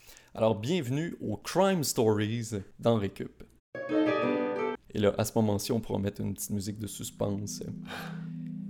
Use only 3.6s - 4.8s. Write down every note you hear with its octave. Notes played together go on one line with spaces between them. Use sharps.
C#5
D#4 A4 D#5
G4 G#4 D5
G3 B3 D4
G4 A4